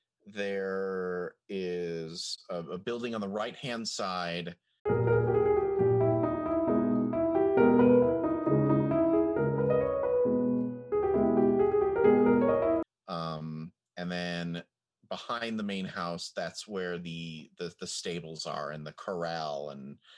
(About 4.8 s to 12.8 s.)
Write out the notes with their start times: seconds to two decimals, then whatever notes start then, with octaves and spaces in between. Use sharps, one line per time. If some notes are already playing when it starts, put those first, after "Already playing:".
4.85 G#4
4.89 A#2 G3 A#4
5.07 A#4
5.12 G#4
5.27 G4
5.34 G#4
5.46 G#4
5.57 G4
5.78 A#2 G3 G4
6.01 E4
6.23 D#4
6.46 E4
6.67 B2 G#3 D#4
7.13 E4
7.35 G4
7.57 B2 G#3 A#4
7.79 B4
8.02 E4
8.24 D#4
8.46 C#3 G#3 D#4
8.69 D#4
8.91 E4
9.13 G#4
9.36 C#3 G#3 A#4
9.58 B4
9.70 D#5
9.81 C#5
10.03 B4
10.25 B2 G#3
10.92 G#4
11.03 G4
11.14 B2 G#3 E4
11.37 G4
11.59 G#4
11.72 G#4
11.81 G4
11.96 A#4
12.04 B2 G#3 G#4
12.26 A#4
12.41 C#5
12.48 D#5
12.62 E4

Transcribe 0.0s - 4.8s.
there is a, a building on the right hand side,